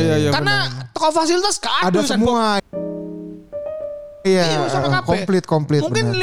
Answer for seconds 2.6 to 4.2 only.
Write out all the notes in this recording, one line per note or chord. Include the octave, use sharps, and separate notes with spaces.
F3 G#3 D#4 D5
D5
D#5
D5